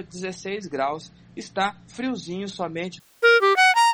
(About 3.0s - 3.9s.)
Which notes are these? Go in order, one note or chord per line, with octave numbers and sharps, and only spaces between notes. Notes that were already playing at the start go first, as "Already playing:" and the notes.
A#4
G4
F#5
A#5